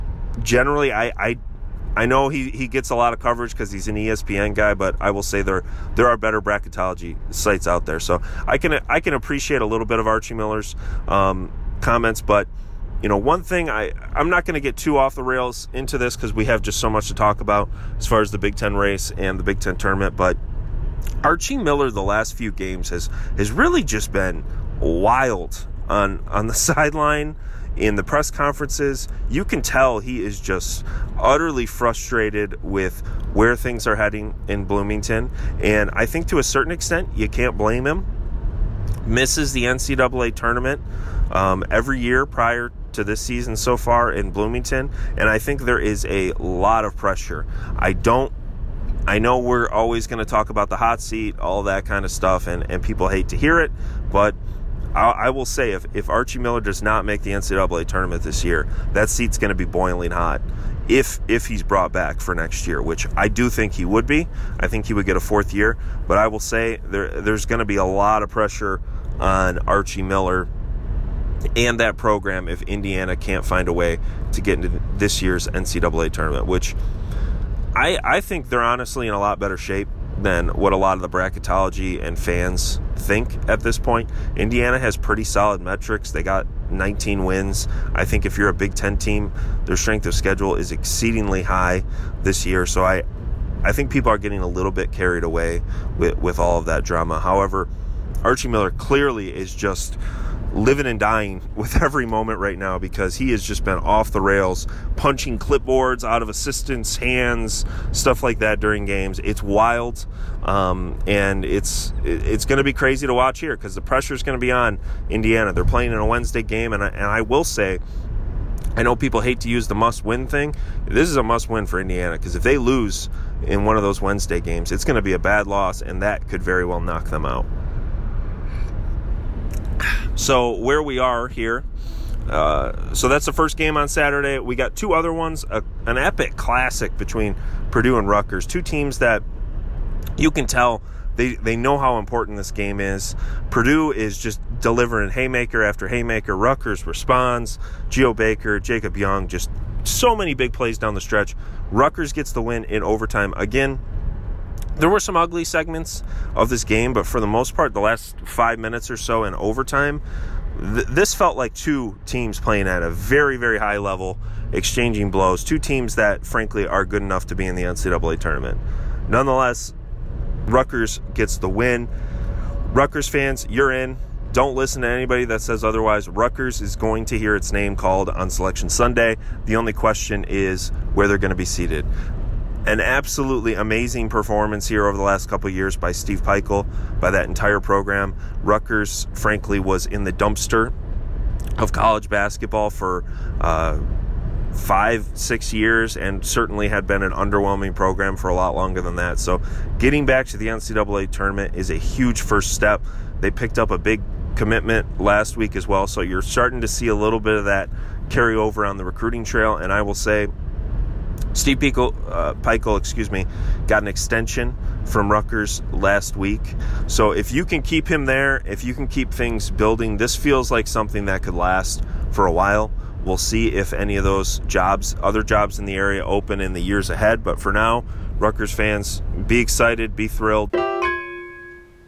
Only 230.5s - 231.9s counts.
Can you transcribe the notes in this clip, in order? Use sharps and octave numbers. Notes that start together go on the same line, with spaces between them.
F4 G4 C#5 E5
C6 G#6 C#7 D#7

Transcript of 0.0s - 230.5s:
generally I, I I know he, he gets a lot of coverage because he's an ESPN guy, but I will say there there are better bracketology sites out there. So I can I can appreciate a little bit of Archie Miller's um, comments, but you know one thing I I'm not going to get too off the rails into this because we have just so much to talk about as far as the Big Ten race and the Big Ten tournament, but Archie Miller the last few games has has really just been wild on on the sideline in the press conferences, you can tell he is just utterly frustrated with where things are heading in Bloomington. And I think to a certain extent, you can't blame him. Misses the NCAA tournament um, every year prior to this season so far in Bloomington. And I think there is a lot of pressure. I don't I know we're always going to talk about the hot seat, all that kind of stuff, and, and people hate to hear it, but I, will say if, if Archie Miller does not make the NCAA tournament this year, that seat's going to be boiling hot. If if he's brought back for next year, which I do think he would be, I think he would get a fourth year. But I will say there there's going to be a lot of pressure on Archie Miller and that program if Indiana can't find a way to get into this year's NCAA tournament, which I I think they're honestly in a lot better shape than what a lot of the bracketology and fans think at this point. Indiana has pretty solid metrics. They got 19 wins. I think if you're a Big Ten team, their strength of schedule is exceedingly high this year. So I, I think people are getting a little bit carried away with, with all of that drama. However, Archie Miller clearly is just living and dying with every moment right now because he has just been off the rails, punching clipboards out of assistants' hands, stuff like that during games. It's wild, um, and it's it's going to be crazy to watch here because the pressure is going to be on Indiana. They're playing in a Wednesday game, and I, and I will say. I know people hate to use the must win thing. This is a must win for Indiana because if they lose in one of those Wednesday games, it's going to be a bad loss, and that could very well knock them out. So where we are here. Uh, so that's the first game on Saturday. We got two other ones, a, an epic classic between Purdue and Rutgers, two teams that you can tell they, they know how important this game is. Purdue is just delivering haymaker after haymaker. Rutgers responds. Geo Baker, Jacob Young, just so many big plays down the stretch. Rutgers gets the win in overtime. Again, there were some ugly segments of this game, but for the most part, the last five minutes or so in overtime, th- this felt like two teams playing at a very, very high level, exchanging blows. Two teams that, frankly, are good enough to be in the NCAA tournament. Nonetheless, Rutgers gets the win. Rutgers fans, you're in. Don't listen to anybody that says otherwise. Rutgers is going to hear its name called on Selection Sunday. The only question is where they're going to be seated. An absolutely amazing performance here over the last couple years by Steve Pikiell, by that entire program. Rutgers, frankly, was in the dumpster of college basketball for uh, five, six years, and certainly had been an underwhelming program for a lot longer than that. So, getting back to the NCAA tournament is a huge first step. They picked up a big commitment last week as well, so you're starting to see a little bit of that carry over on the recruiting trail. And I will say, Steve Pikiell, uh, excuse me, got an extension from Rutgers last week. So if you can keep him there, if you can keep things building, this feels like something that could last for a while. We'll see if any of those jobs, other jobs in the area, open in the years ahead. But for now, Rutgers fans, be excited, be thrilled.